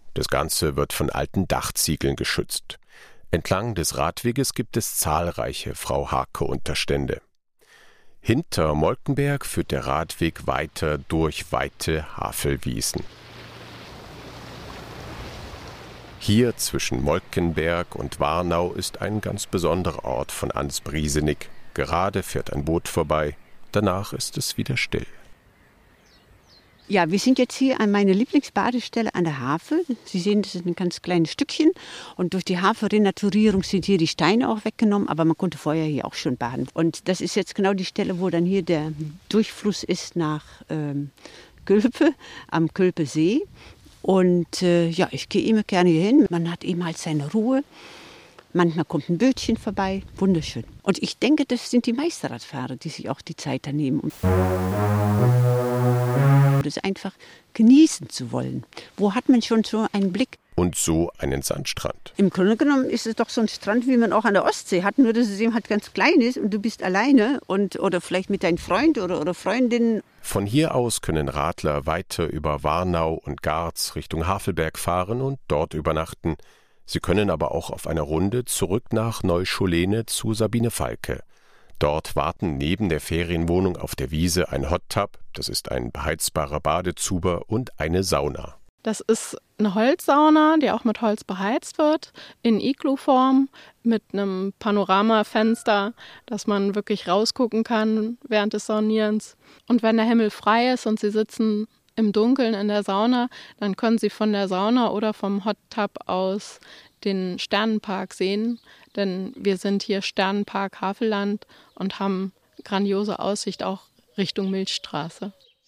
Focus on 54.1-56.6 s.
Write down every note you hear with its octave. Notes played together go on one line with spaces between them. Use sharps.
F#2
G#2
B2
C#3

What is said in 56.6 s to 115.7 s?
das einfach genießen zu wollen. Wo hat man schon so einen Blick? Und so einen Sandstrand. Im Grunde genommen ist es doch so ein Strand, wie man auch an der Ostsee hat, nur dass es eben halt ganz klein ist und du bist alleine und oder vielleicht mit deinem Freund oder, oder Freundin. Von hier aus können Radler weiter über Warnau und Garz Richtung Havelberg fahren und dort übernachten. Sie können aber auch auf einer Runde zurück nach Neuscholene zu Sabine Falke. Dort warten neben der Ferienwohnung auf der Wiese ein Hot Tub, das ist ein beheizbarer Badezuber und eine Sauna. Das ist eine Holzsauna, die auch mit Holz beheizt wird, in Iglu-Form mit einem Panoramafenster, dass man wirklich rausgucken kann während des Saunierens. Und wenn der Himmel frei ist und Sie sitzen im Dunkeln in der Sauna, dann können Sie von der Sauna oder vom Hot Tub aus den Sternenpark sehen, denn wir sind hier Sternenpark Havelland und haben grandiose Aussicht auch Richtung Milchstraße.